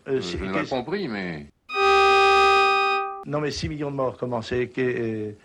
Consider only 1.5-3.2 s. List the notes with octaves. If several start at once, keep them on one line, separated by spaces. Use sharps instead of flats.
G4 D#6